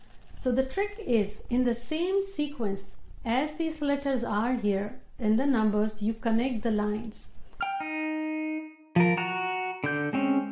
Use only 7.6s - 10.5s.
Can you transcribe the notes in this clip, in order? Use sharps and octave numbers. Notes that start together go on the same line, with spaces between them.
G5 F6
D#4
F3 A#4
F#4 A#5 F#6
D3 G6
G#3 C4 C#4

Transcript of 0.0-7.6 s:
So the trick is in the same sequence as these letters are here in the numbers, you connect the lines.